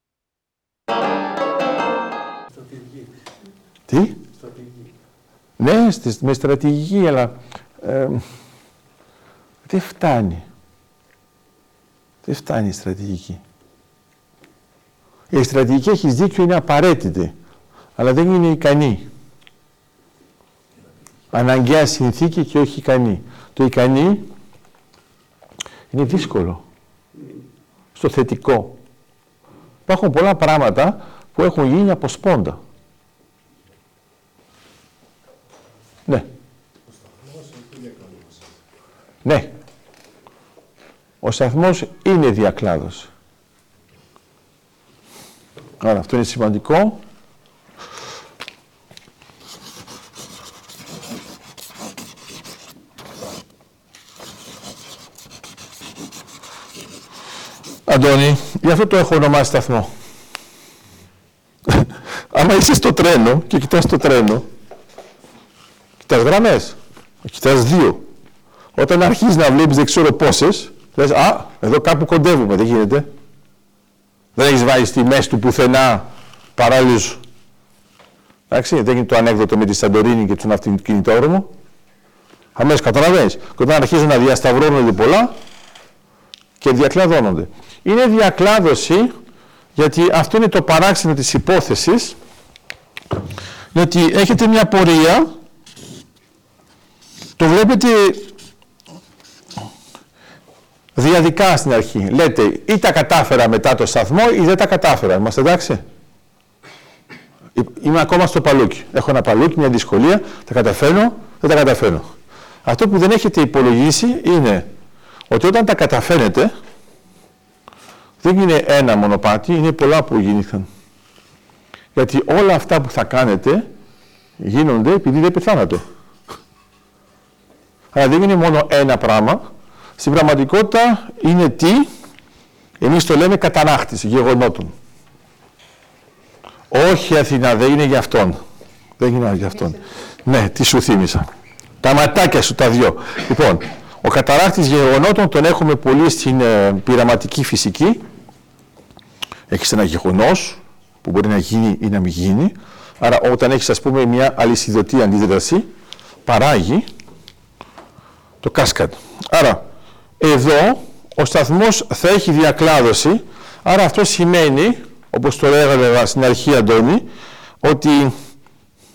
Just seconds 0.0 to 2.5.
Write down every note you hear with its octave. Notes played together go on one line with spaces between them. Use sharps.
G3 A3 A#3 E4
G3 D4 G#4
E4 C#5
B3 C4 D4 E4
A#3 C5
G#4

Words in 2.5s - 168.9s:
στρατηγική. Τι; Στρατηγική. Ναι, με στρατηγική, αλλά ε, δεν φτάνει. Δεν φτάνει η στρατηγική. Η στρατηγική, έχεις δίκιο, είναι απαραίτητη, αλλά δεν είναι ικανή αναγκαία συνθήκη και όχι ικανή. Το ικανή είναι δύσκολο. Στο θετικό. Υπάρχουν πολλά πράγματα που έχουν γίνει από σπόντα. Ναι. Ο σταθμός είναι διακλάδος. Άρα αυτό είναι σημαντικό. Αντώνη, γι' αυτό το έχω ονομάσει σταθμό. Άμα είσαι στο τρένο και κοιτάς το τρένο, κοιτάς γραμμές, κοιτάς δύο. Όταν αρχίζεις να βλέπεις δεν ξέρω πόσες, λες, α, εδώ κάπου κοντεύουμε, δεν γίνεται. Δεν έχεις βάλει στη μέση του πουθενά παράλληλους. Εντάξει, δεν είναι το ανέκδοτο με τη Σαντορίνη και τον αυτοκινητόδρομο. Αμέσως καταλαβαίνεις. Και όταν αρχίζουν να διασταυρώνονται πολλά και διακλαδώνονται είναι διακλάδωση, γιατί αυτό είναι το παράξενο της υπόθεσης, γιατί έχετε μια πορεία, το βλέπετε διαδικά στην αρχή. Λέτε ή τα κατάφερα μετά το σταθμό ή δεν τα κατάφερα. Είμαστε εντάξει. Είμαι ακόμα στο παλούκι. Έχω ένα παλούκι, μια δυσκολία, τα καταφέρνω, δεν τα καταφέρνω. Αυτό που δεν έχετε υπολογίσει είναι ότι όταν τα καταφέρνετε, δεν είναι ένα μονοπάτι, είναι πολλά που γίνηκαν. Γιατί όλα αυτά που θα κάνετε γίνονται επειδή δεν πεθάνατε. Αλλά δεν είναι μόνο ένα πράγμα. Στην πραγματικότητα είναι τι, εμείς το λέμε κατανάκτηση γεγονότων. Όχι Αθηνά, δεν είναι για αυτόν. Δεν είναι για αυτόν. Ναι, τι σου θύμισα. Τα ματάκια σου τα δυο. Λοιπόν, ο καταράκτης γεγονότων τον έχουμε πολύ στην ε, πειραματική φυσική έχεις ένα γεγονός που μπορεί να γίνει ή να μην γίνει. Άρα, όταν έχεις, ας πούμε, μια αλυσιδωτή αντίδραση, παράγει το κάσκαντ. Άρα, εδώ ο σταθμός θα έχει διακλάδωση. Άρα, αυτό σημαίνει, όπως το λέγαμε στην αρχή, Αντώνη, ότι